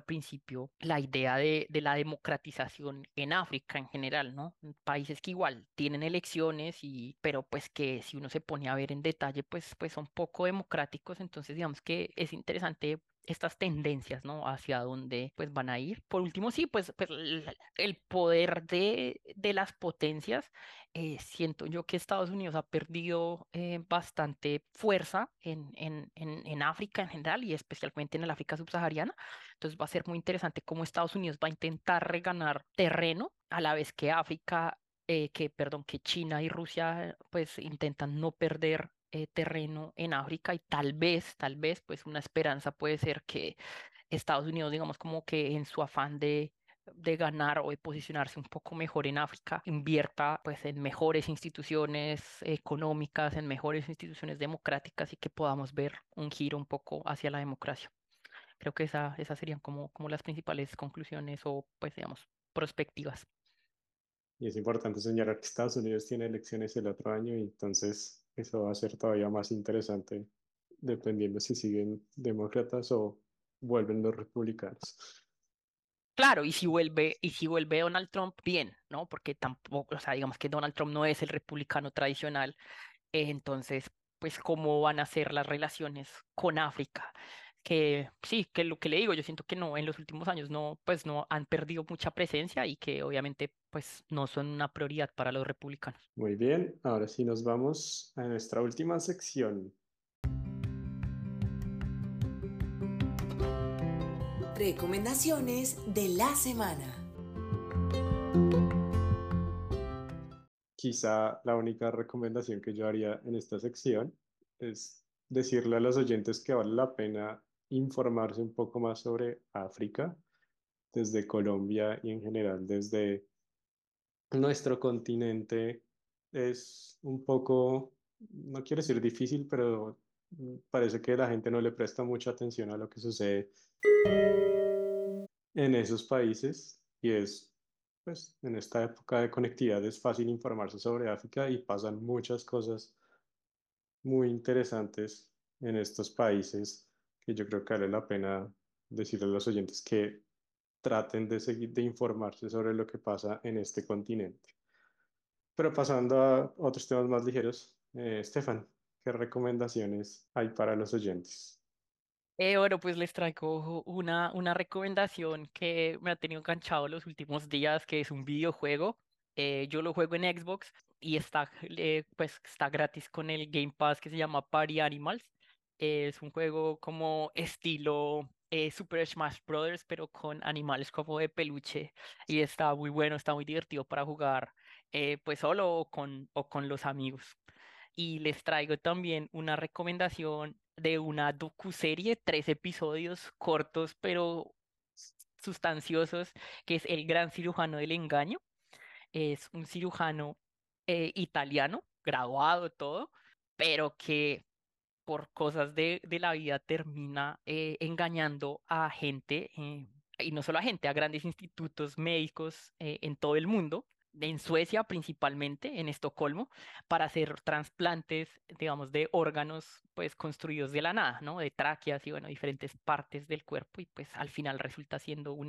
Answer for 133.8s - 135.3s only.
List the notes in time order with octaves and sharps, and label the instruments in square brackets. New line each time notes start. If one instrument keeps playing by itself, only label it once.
[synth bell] G#4 B6
[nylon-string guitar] G3 [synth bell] D#5